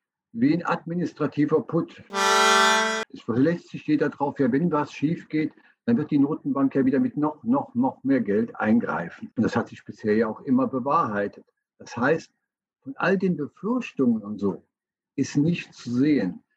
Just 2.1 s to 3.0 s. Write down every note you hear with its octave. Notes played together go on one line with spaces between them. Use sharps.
G3 A3